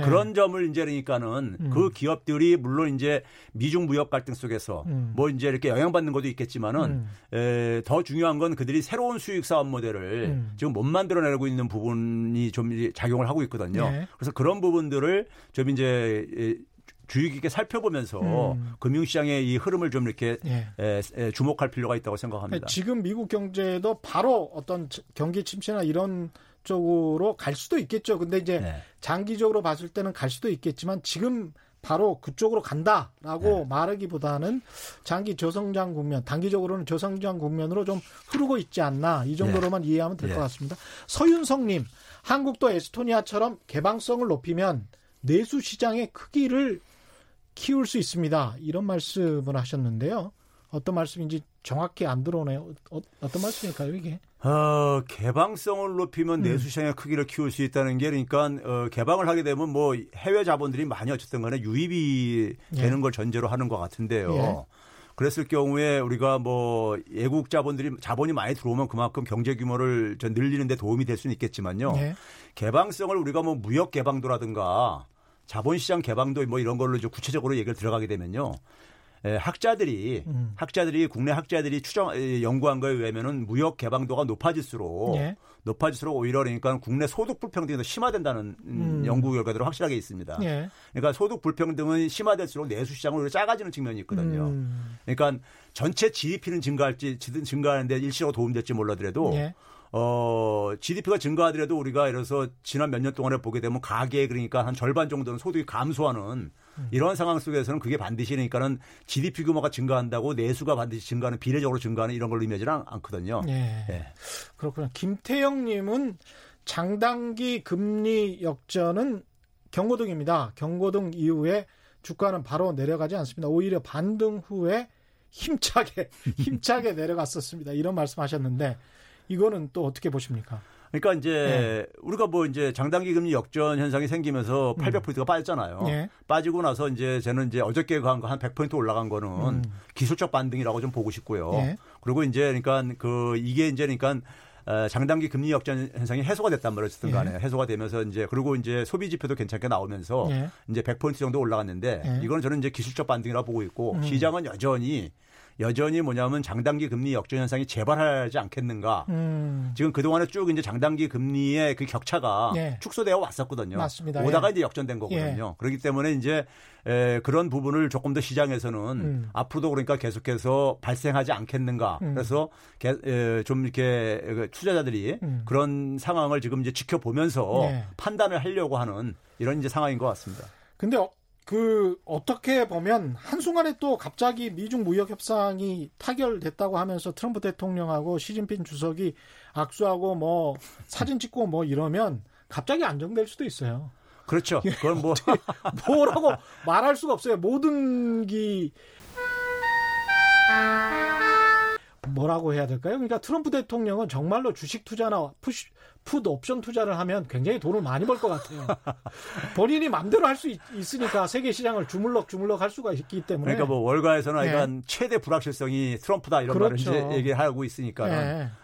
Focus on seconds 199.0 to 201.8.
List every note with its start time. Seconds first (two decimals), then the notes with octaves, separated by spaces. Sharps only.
199.16 B4
199.62 A#5
200.08 G5
200.48 A3
200.90 D#4
201.19 A4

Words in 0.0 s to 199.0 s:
네. 그런 점을 이제 그러니까는 음. 그 기업들이 물론 이제 미중 무역 갈등 속에서 음. 뭐 이제 이렇게 영향받는 것도 있겠지만은 음. 에, 더 중요한 건 그들이 새로운 수익 사업 모델을 음. 지금 못 만들어내고 있는 부분이 좀 작용을 하고 있거든요. 네. 그래서 그런 부분들을 좀 이제 주의 깊게 살펴보면서 음. 금융시장의 이 흐름을 좀 이렇게 예. 에, 에, 주목할 필요가 있다고 생각합니다. 지금 미국 경제도 바로 어떤 경기 침체나 이런 쪽으로 갈 수도 있겠죠. 근데 이제 네. 장기적으로 봤을 때는 갈 수도 있겠지만 지금 바로 그쪽으로 간다라고 네. 말하기보다는 장기 저성장 국면, 단기적으로는 저성장 국면으로 좀 흐르고 있지 않나 이 정도로만 네. 이해하면 될것 네. 같습니다. 서윤성님, 한국도 에스토니아처럼 개방성을 높이면 내수 시장의 크기를 키울 수 있습니다. 이런 말씀을 하셨는데요. 어떤 말씀인지 정확히 안 들어오네요. 어, 떤 말씀일까요, 이게? 어, 개방성을 높이면 음. 내수시장의 크기를 키울 수 있다는 게 그러니까 어, 개방을 하게 되면 뭐 해외 자본들이 많이 어쨌든 간에 유입이 예. 되는 걸 전제로 하는 것 같은데요. 예. 그랬을 경우에 우리가 뭐 외국 자본들이 자본이 많이 들어오면 그만큼 경제 규모를 전 늘리는 데 도움이 될 수는 있겠지만요. 예. 개방성을 우리가 뭐 무역 개방도라든가 자본시장 개방도 뭐 이런 걸로 이제 구체적으로 얘기를 들어가게 되면요. 에, 학자들이 음. 학자들이 국내 학자들이 추정 연구한 거에 의하면은 무역 개방도가 높아질수록 예. 높아질수록 오히려 그러니까 국내 소득 불평등이 더 심화된다는 음. 연구 결과들은 확실하게 있습니다. 예. 그러니까 소득 불평등은 심화될수록 내수 시장으로 작아지는 측면이 있거든요. 음. 그러니까 전체 GDP는 증가할지 증가하는데 일시적으로 도움될지 몰라더라도 예. 어, GDP가 증가하더라도 우리가 예를 들어서 지난 몇년 동안에 보게 되면 가계 그러니까 한 절반 정도는 소득이 감소하는 이런 상황 속에서는 그게 반드시 그러니까는 GDP 규모가 증가한다고 내수가 반드시 증가하는 비례적으로 증가하는 이런 걸 의미하지는 않거든요. 예. 예. 그렇구나. 김태영 님은 장단기 금리 역전은 경고등입니다. 경고등 이후에 주가는 바로 내려가지 않습니다. 오히려 반등 후에 힘차게 힘차게 내려갔었습니다. 이런 말씀하셨는데 이거는 또 어떻게 보십니까? 그러니까 이제 네. 우리가 뭐 이제 장단기 금리 역전 현상이 생기면서 800포인트가 음. 빠졌잖아요. 네. 빠지고 나서 이제 저는 이제 어저께 간거한 100포인트 올라간 거는 음. 기술적 반등이라고 좀 보고 싶고요. 네. 그리고 이제 그러니까 그 이게 이제 그러니까 장단기 금리 역전 현상이 해소가 됐단 말이에요. 어쨌든 간에 예. 해소가 되면서 이제 그리고 이제 소비 지표도 괜찮게 나오면서 예. 이제 100포인트 정도 올라갔는데 예. 이거는 저는 이제 기술적 반등이라고 보고 있고 음. 시장은 여전히 여전히 뭐냐면 장단기 금리 역전 현상이 재발하지 않겠는가. 음. 지금 그동안에 쭉 이제 장단기 금리의 그 격차가 예. 축소되어 왔었거든요. 맞습니다. 오다가 예. 이제 역전된 거거든요. 예. 그렇기 때문에 이제 에, 그런 부분을 조금 더 시장에서는 음. 앞으로도 그러니까 계속해서 발생하지 않겠는가. 음. 그래서 게, 에, 좀 이렇게 그 투자자들이 음. 그런 상황을 지금 이제 지켜보면서 예. 판단을 하려고 하는 이런 이제 상황인 것 같습니다. 근데 그 어떻게 보면 한순간에 또 갑자기 미중 무역 협상이 타결됐다고 하면서 트럼프 대통령하고 시진핑 주석이 악수하고 뭐 사진 찍고 뭐 이러면 갑자기 안정될 수도 있어요. 그렇죠. 그건 뭐 뭐라고 말할 수가 없어요. 모든 기